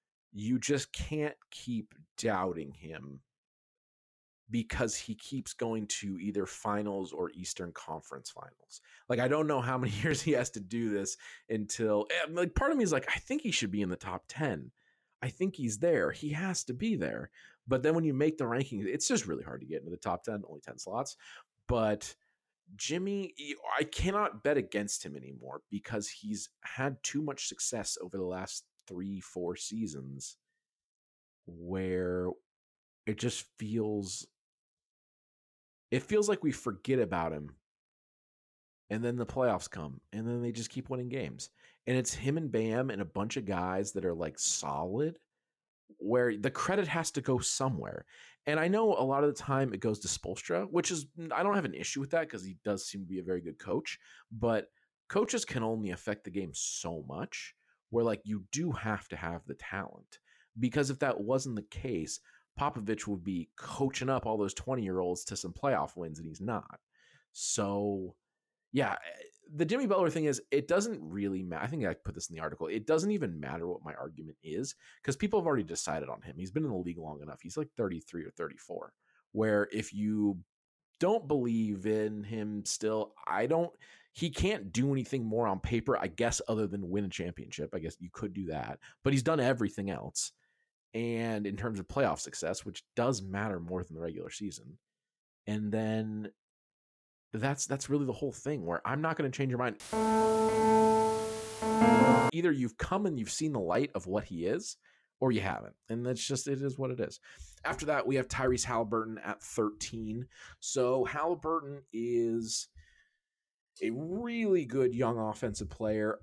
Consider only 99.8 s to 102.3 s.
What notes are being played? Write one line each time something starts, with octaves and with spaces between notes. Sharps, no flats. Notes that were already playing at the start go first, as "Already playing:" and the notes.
A3
A3
A3
A3
A#2 A#3
C3 C4